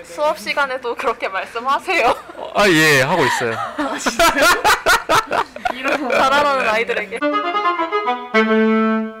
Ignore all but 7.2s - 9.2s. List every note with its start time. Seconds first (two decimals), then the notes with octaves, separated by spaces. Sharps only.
7.22 D4
7.33 G#4
7.44 F4
7.55 G#4
7.65 F4
7.79 E4
7.93 G#4
8.07 B3
8.35 A3
8.49 A3